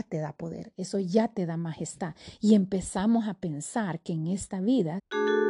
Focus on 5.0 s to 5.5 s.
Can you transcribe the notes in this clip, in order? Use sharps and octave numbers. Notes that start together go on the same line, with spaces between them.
A3 D4 F#4 G#4
F#4 A4